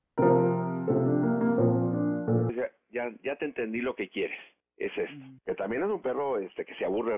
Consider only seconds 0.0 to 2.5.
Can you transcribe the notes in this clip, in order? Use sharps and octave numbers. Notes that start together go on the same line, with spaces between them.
C3 F3 A#4
C3 F3 A4
D4
A#3
A#3
A#2 F3 C4
D4
A#2 F3 A4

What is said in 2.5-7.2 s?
dice, ya, ya te entendí lo que quieres. Es esto. Que también es un perro este, que se aburre